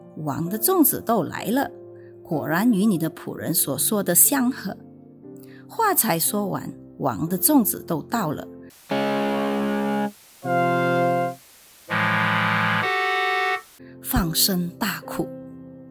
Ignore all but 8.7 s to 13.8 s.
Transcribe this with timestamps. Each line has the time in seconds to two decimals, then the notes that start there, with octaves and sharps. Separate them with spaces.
8.91 G#3 C#4
10.45 C3 F3 C5 F5
11.89 A2 E3 F3 G#3
12.82 F#4 G4 A4 F#5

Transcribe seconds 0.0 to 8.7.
王的粽子都来了，果然与你的仆人所说的相合。话才说完，王的粽子都到了，